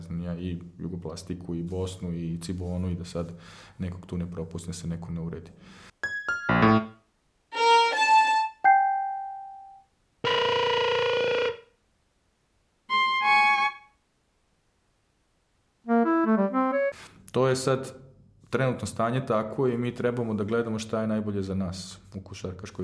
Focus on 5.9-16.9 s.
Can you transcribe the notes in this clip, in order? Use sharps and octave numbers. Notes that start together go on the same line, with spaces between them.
G#6
F6
A#1
A2
A#4
A5
G5 G#5 G6 C7
A#4 B4
C6
G#5 C#6
A#3
E4
A3
G3
C4
C#5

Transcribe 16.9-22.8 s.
To je sad trenutno stanje tako i mi trebamo da gledamo šta je najbolje za nas u košarkaškoj